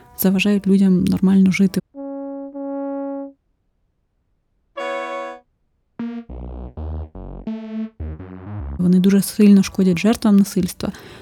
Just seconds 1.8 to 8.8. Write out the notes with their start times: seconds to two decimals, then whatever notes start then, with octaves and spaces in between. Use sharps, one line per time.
1.96 C#4
2.54 C#4
4.77 B3 E4 C#5
5.99 A#3
6.29 B1
6.77 D#2
7.15 F#1
7.47 A3
8.00 D#2
8.19 F#2
8.46 G#2
8.60 C#2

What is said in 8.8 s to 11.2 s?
Вони дуже сильно шкодять жертвам насильства.